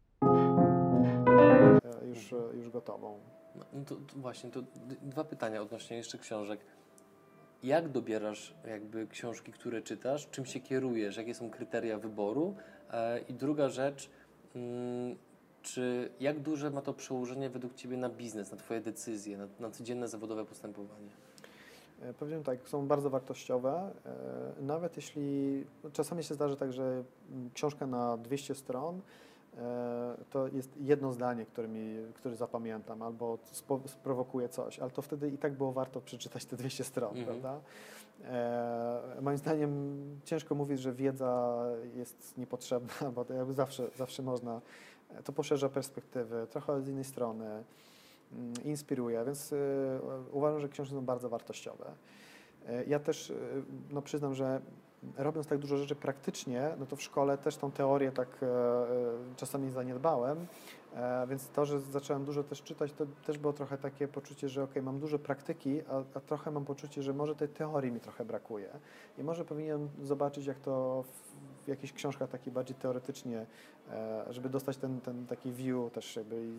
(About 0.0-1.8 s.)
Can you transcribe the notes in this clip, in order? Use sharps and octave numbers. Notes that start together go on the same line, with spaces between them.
C3 F3 G#4
C3 F3
B2
B2 B4
D4
C4
C3 D#3 G#3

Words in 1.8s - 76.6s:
e, już, Mhm. już gotową. No, no to, to właśnie, to dwa pytania odnośnie jeszcze książek. Jak dobierasz jakby książki, które czytasz? Czym się kierujesz? Jakie są kryteria wyboru? E, I druga rzecz, mm, czy jak duże ma to przełożenie według Ciebie na biznes, na Twoje decyzje, na, na codzienne zawodowe postępowanie? E, Powiem tak, są bardzo wartościowe. e, Nawet jeśli czasami się zdarzy tak, że mm, książka na 200 stron to jest jedno zdanie, które, mi, które zapamiętam albo spo, sprowokuje coś, ale to wtedy i tak było warto przeczytać te 200 stron, Mhm. prawda? E, moim zdaniem ciężko mówić, że wiedza jest niepotrzebna, bo to jakby zawsze, zawsze można. e, To poszerza perspektywy, trochę z innej strony mm, inspiruje, więc y, uważam, że książki są bardzo wartościowe. Y, Ja też y, no, przyznam, że robiąc tak dużo rzeczy praktycznie, no to w szkole też tą teorię tak e, e, czasami zaniedbałem, e, więc to, że zacząłem dużo też czytać, to też było trochę takie poczucie, że ok, mam dużo praktyki, a, a trochę mam poczucie, że może tej teorii mi trochę brakuje. I może powinienem zobaczyć, jak to w, w jakichś książkach bardziej teoretycznie, e, żeby dostać ten, ten taki view też jakby